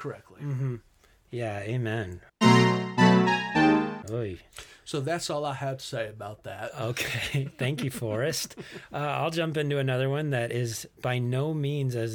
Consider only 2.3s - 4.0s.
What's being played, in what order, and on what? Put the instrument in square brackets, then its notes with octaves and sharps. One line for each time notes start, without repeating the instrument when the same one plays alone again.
[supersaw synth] B2 F#3 A3 A#5 C6
B2 F#3 A3 A5 B5
G#5 A#5
D#2 D#3 G#3 G5 A5